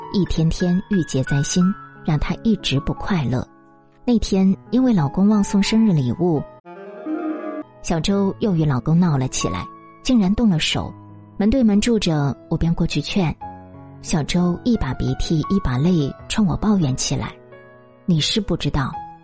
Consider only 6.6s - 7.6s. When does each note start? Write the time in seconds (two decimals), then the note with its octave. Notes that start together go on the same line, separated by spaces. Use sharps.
6.65 F3
6.75 G3
6.86 G#3
6.97 A#3
7.06 C4 D#4
7.14 F4
7.18 A#3 D#4
7.28 G#3 D4
7.39 G#3 D4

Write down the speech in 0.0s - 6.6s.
一天天郁结在心，让她一直不快乐。那天因为老公忘送生日礼物，